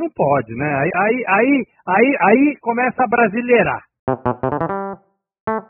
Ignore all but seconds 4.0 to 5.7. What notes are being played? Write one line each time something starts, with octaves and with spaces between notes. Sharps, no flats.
C3
B2
C3
D3
E3
G3
A3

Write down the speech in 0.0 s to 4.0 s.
Não pode, né? Aí, aí, aí, aí, aí começa a brasileirar,